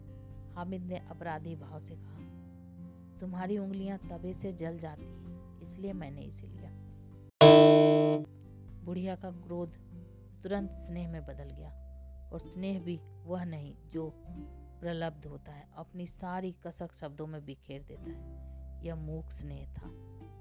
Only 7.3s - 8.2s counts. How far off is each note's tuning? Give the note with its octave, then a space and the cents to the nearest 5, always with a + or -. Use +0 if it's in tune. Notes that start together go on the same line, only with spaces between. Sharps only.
D#3 -40 E4 +0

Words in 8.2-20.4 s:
बुढ़िया का क्रोध तुरंत स्नेह में बदल गया और स्नेह भी वह नहीं, जो प्रलब्ध होता है, अपनी सारी कसक शब्दों में बिखेर देता है। यह मूक स्नेह था।